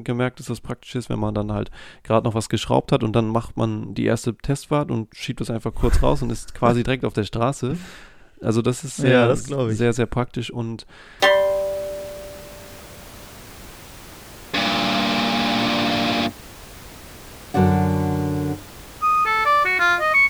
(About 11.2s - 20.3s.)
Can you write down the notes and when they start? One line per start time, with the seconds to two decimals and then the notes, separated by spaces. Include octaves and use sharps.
11.22 G3 C6
14.54 G2 A#2
17.54 F#2 D3 F#4 D5 F#5
19.02 D#6
19.25 A4
19.45 D5
19.65 F#4
19.79 F4
20.00 D#5
20.14 C#6